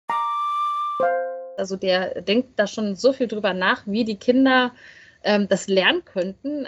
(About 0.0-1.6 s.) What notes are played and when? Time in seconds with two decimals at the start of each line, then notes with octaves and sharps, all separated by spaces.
0.10 A#5 D6
1.00 C5 F5